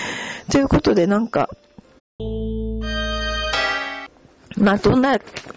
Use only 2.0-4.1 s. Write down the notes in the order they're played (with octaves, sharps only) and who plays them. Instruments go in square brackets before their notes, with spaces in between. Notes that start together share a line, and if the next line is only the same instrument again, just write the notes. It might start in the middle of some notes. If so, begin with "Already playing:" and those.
[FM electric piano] A1 A3
[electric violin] D#5 G6
[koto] C#4 G4 E5